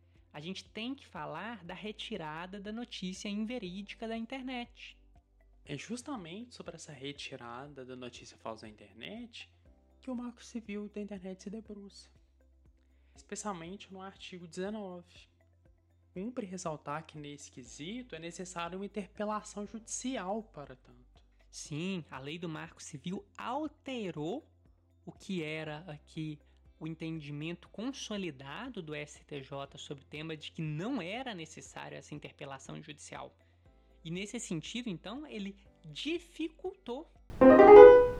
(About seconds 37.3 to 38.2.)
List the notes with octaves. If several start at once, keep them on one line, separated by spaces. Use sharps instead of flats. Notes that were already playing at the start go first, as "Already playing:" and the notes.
C4
D#5
G4
G#4
B4